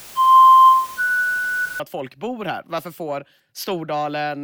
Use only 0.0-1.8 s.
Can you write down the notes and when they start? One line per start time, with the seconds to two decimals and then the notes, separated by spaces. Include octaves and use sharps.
0.16 C6
0.98 F#6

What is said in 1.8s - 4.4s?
att folk bor här? Varför får Stordalen